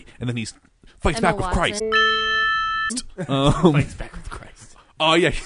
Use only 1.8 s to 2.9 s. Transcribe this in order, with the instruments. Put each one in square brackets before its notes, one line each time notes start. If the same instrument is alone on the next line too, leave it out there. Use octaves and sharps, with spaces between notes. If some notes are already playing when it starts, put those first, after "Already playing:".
Already playing: [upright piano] A3
[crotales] E6 A6 E7 G7